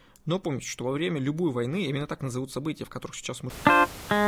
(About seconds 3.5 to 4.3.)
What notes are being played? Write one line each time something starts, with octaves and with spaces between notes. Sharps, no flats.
D4 F4 C5
G#3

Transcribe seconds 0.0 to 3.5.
Но помните, что во время любой войны, именно так назовут события, в которых сейчас мы